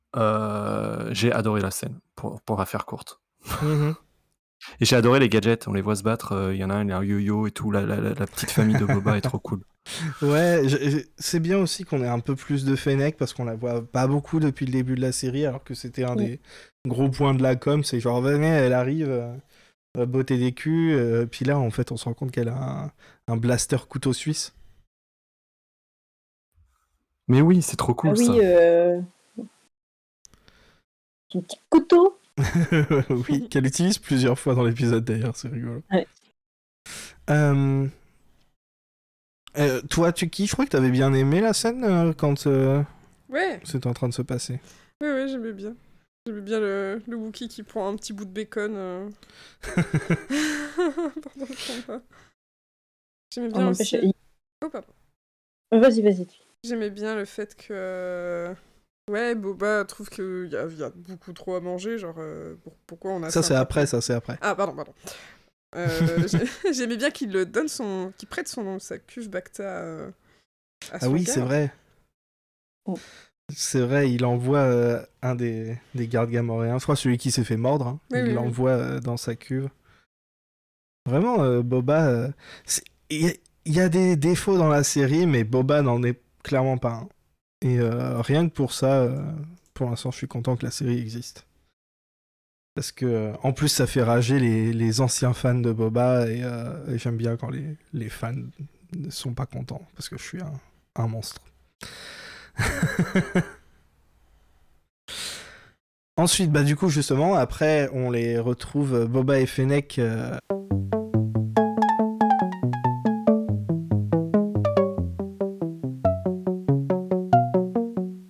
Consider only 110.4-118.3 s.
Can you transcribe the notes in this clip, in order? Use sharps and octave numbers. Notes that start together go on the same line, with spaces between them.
G3
G2
A3
A2
A2
A3 G#5
A3 G#5
A5
A3
A3 G#5
G5
F#3 G#5
A#5
B2
G#5
B2 A5
A3 G#5
A3 D5
G#2
E3
G#2
E3
G#3
G#2
D5
G3 C#5
F2
G3
G3
E3
C3
F#2 E5
F#3
F#3
C#3
F#3
F#3
B2 F5
F#3
A#3
F#3